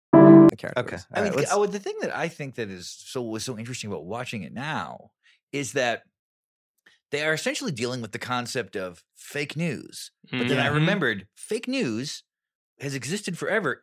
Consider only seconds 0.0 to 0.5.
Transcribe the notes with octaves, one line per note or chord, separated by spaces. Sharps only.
D3 G3 D4 E4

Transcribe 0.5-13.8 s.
the categories. Okay. I mean, let's- oh, the thing that I think that is so was so interesting about watching it now is that they are essentially dealing with the concept of fake news. But then I Mhm. remembered fake news has existed forever.